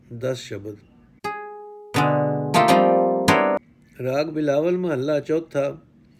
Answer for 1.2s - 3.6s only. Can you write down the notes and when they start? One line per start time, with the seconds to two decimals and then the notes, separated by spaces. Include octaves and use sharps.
1.24 G#4
1.94 B2 D3 G#3
2.54 A3 A#3 D#4 F4 G4 A4
2.68 F3 G3 C4 D#4 F4
3.28 B3 D4 E4 A#4 C5 C#5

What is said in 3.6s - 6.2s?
ਰਾਗ ਬਿਲਾਵਲ ਮਹੱਲਾ ਚੌਥਾ,